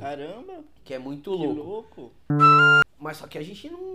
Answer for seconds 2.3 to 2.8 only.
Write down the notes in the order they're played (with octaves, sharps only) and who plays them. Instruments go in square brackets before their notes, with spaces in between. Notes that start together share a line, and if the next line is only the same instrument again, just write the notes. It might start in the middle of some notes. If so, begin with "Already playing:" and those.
Already playing: [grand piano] D3
[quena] E6
F6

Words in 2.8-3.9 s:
Mas só que a gente não,